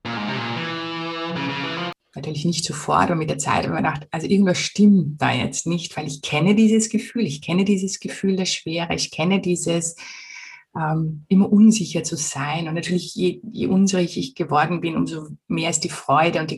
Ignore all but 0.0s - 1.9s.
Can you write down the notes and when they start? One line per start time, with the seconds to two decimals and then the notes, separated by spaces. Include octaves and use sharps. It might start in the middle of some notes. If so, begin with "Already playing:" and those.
0.05 A#2
0.17 G#2
0.28 C3
0.37 A#2
0.56 E3
1.37 C#3
1.49 C#3
1.64 E3
1.77 F3